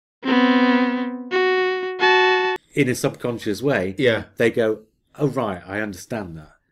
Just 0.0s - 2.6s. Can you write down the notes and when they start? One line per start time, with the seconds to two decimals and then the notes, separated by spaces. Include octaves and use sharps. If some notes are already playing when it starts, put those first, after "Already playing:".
0.23 B3 C4
1.31 F#4
1.99 F#4 A5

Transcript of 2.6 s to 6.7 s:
in a subconscious way. Yeah. They go, Oh right, I understand that.